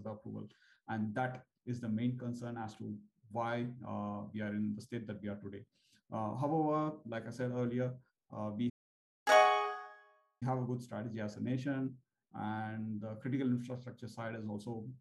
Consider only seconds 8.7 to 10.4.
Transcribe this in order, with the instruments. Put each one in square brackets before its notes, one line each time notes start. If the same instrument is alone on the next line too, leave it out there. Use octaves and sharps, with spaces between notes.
[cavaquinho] G#4 D#5 F#5 C#6